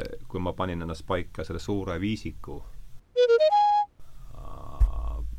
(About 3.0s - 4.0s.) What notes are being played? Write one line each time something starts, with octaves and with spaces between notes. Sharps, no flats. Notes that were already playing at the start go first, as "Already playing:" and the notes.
B4
A#4
D#5
G#5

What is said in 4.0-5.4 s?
äh,